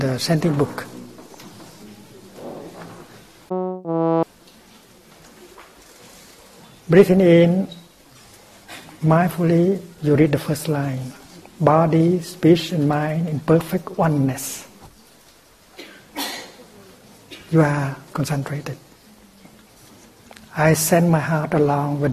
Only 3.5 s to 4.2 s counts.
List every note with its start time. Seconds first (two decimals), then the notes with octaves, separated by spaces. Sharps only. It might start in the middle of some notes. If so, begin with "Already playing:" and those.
Already playing: F#3
3.86 E3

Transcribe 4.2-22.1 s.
Breathing in, mindfully, you read the first line body, speech, and mind in perfect oneness you are concentrated. I send my heart along with